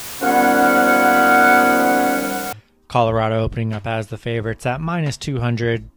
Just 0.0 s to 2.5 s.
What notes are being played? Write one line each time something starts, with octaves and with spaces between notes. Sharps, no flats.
D#2 F3 G3 B3 C#4 F#5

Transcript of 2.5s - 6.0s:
Colorado opening up as the favorites at minus 200.